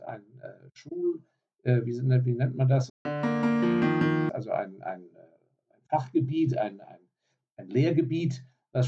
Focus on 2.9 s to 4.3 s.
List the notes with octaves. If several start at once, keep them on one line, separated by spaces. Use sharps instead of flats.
D3
A#3
A#3
F3
D#3
D#3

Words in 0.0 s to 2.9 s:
ein äh, Schul, äh, wie, wie, nennt man das?